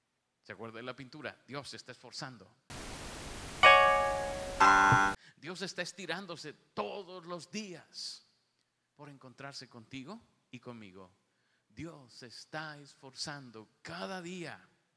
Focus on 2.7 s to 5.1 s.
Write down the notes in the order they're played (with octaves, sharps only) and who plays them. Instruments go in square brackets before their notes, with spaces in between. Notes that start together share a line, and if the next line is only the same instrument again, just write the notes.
[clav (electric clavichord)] C#5 D#5 F#5 [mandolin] G#5 C#6 D6
[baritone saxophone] G2 [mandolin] A5 C6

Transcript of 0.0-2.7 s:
¿Se acuerda de la pintura? Dios se está esforzando.